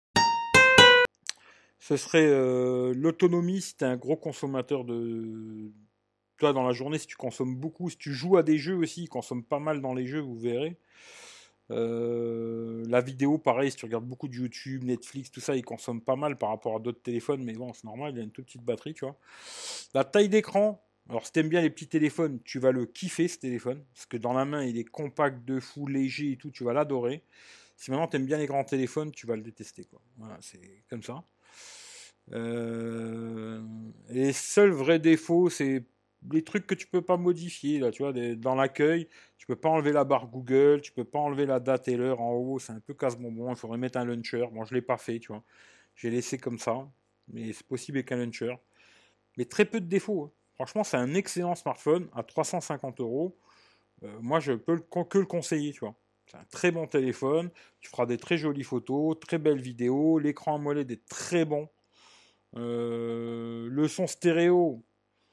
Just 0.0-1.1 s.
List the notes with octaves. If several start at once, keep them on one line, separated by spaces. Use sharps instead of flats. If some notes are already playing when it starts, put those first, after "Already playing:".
A#5
C5
B4